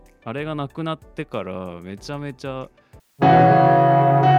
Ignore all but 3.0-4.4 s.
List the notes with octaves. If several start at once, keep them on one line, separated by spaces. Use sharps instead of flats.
C#3 E3 C#4 F#4
B2
C#3
C#3 F#4